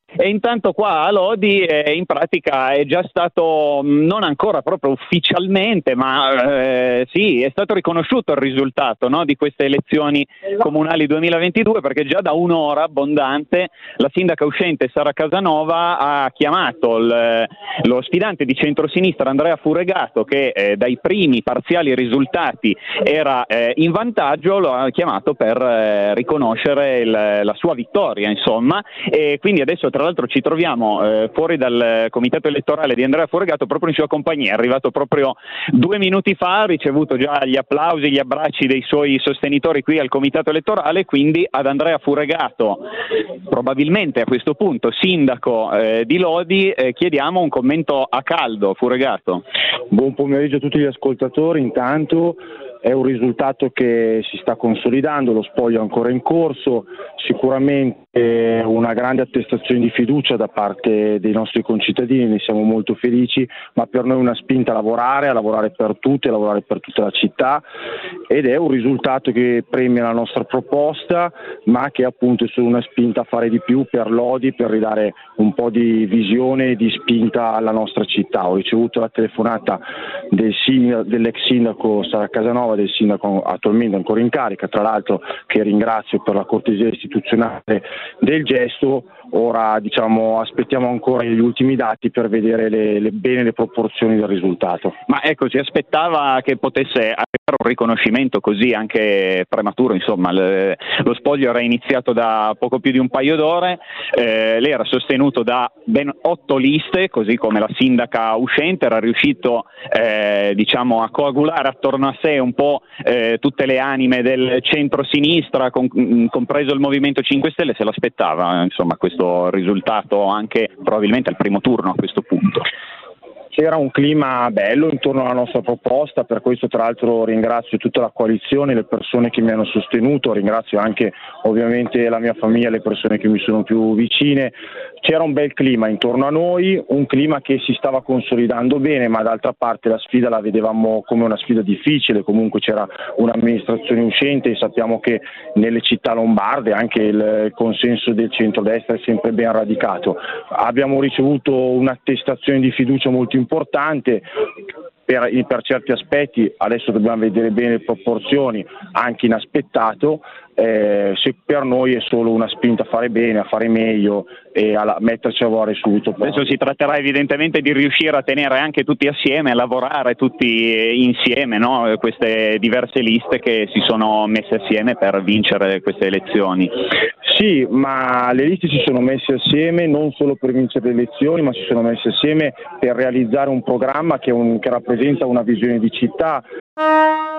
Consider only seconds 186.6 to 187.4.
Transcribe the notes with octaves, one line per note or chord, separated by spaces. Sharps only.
D#4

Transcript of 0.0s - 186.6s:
E intanto qua a Lodi eh, in pratica è già stato, mh, non ancora proprio ufficialmente, ma eh, sì, è stato riconosciuto il risultato no, di queste elezioni comunali 2022 perché già da un'ora abbondante la sindaca uscente Sara Casanova ha chiamato il- lo sfidante di centrosinistra Andrea Furegato che eh, dai primi parziali risultati era eh, in vantaggio, lo ha chiamato per eh, riconoscere il- la sua vittoria insomma. E quindi adesso tra l'altro ci troviamo eh, fuori dal comitato elettorale di Andrea Furegato proprio in sua compagnia, è arrivato proprio due minuti fa, ha ricevuto già gli applausi, gli abbracci dei suoi sostenitori qui al comitato elettorale, quindi ad Andrea Furegato, probabilmente a questo punto sindaco eh, di Lodi, eh, chiediamo un commento a caldo, Furegato. Buon pomeriggio a tutti gli ascoltatori, intanto è un risultato che si sta consolidando, lo spoglio è ancora in corso, sicuramente una grande attestazione di fiducia da parte dei nostri concittadini, ne siamo molto felici, ma per noi è una spinta a lavorare, a lavorare per tutti, a lavorare per tutta la città ed è un risultato che premia la nostra proposta, ma che appunto è solo una spinta a fare di più per Lodi, per ridare un po' di visione e di spinta alla nostra città. Ho ricevuto la telefonata del sin- dell'ex sindaco Sara Casanova del sindaco attualmente ancora in carica, tra l'altro che ringrazio per la cortesia istituzionale del gesto, ora diciamo, aspettiamo ancora gli ultimi dati per vedere le, le, bene le proporzioni del risultato. Ma ecco, si aspettava che potesse avere un riconoscimento così anche prematuro, insomma, le, lo spoglio era iniziato da poco più di un paio d'ore, eh, lei era sostenuto da ben otto liste, così come la sindaca uscente, era riuscito eh, diciamo, a coagulare attorno a sé un po' eh, tutte le anime del centro-sinistra, con, compreso il Movimento 5 Stelle, se l'aspettava insomma, questo risultato anche probabilmente al primo turno a questo punto c'era un clima bello intorno alla nostra proposta, per questo tra l'altro ringrazio tutta la coalizione, le persone che mi hanno sostenuto, ringrazio anche ovviamente la mia famiglia, le persone che mi sono più vicine. C'era un bel clima intorno a noi, un clima che si stava consolidando bene, ma d'altra parte la sfida la vedevamo come una sfida difficile, comunque c'era un'amministrazione uscente e sappiamo che nelle città lombarde anche il consenso del centrodestra è sempre ben radicato. Abbiamo ricevuto un'attestazione di fiducia molto importante per, per, certi aspetti, adesso dobbiamo vedere bene le proporzioni, anche inaspettato, eh, se per noi è solo una spinta a fare bene, a fare meglio e a metterci a lavorare subito. Adesso si tratterà evidentemente di riuscire a tenere anche tutti assieme, a lavorare tutti insieme, no? queste diverse liste che si sono messe assieme per vincere queste elezioni. Sì, ma le liste si sono messe assieme non solo per vincere le elezioni, ma si sono messe assieme per realizzare un programma che, un, che rappresenta una visione di città